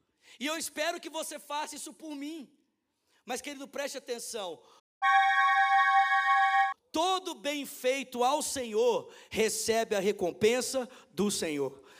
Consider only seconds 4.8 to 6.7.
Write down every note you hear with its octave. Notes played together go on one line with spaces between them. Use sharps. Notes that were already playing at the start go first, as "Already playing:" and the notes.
G5 C#6 G#6 A#6